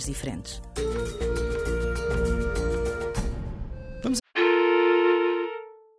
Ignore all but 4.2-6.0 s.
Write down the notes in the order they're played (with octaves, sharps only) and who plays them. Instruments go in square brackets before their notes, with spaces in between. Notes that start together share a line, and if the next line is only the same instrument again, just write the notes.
[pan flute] F4 [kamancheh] A4 A#4